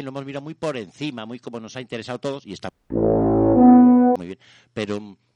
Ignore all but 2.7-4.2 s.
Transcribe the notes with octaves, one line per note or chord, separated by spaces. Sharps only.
A1
B3